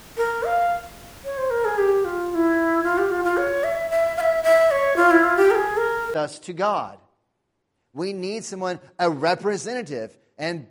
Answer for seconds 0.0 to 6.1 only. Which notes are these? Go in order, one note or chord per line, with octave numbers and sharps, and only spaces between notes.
A#4
F5
C#5
C5
A#4
G#4
G4
F4
F4
E4
F4
G4
F4
F4
C#5
E5
E5
F5
E5
E5
C#5
F4
E4
F4
G4
A#4
G#4
A#4